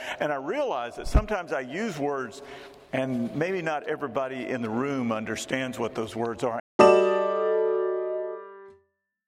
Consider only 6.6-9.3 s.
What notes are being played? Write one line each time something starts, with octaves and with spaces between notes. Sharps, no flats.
G3 F#4 A4 D5 D#5 E7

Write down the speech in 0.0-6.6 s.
and I realized that sometimes I use words, and maybe not everybody in the room understands what those words are.